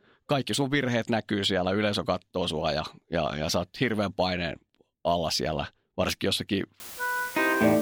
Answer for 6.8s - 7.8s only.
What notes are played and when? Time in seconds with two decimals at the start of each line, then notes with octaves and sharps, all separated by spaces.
6.99 B4
7.36 D#4 E4 G4 C5
7.61 E2 A2 A3 D#4 D5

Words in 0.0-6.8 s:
kaikki sun virheet näkyy siellä, yleisö katsoo sua ja, ja, ja sä oot hirveän paineen alla siellä, varsinkin jossakin